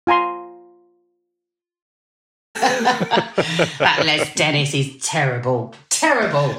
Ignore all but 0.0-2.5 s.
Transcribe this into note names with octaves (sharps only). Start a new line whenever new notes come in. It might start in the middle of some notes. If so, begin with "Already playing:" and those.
F4 G#5 A#5 C6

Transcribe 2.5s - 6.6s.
That Les Dennis is terrible. Terrible.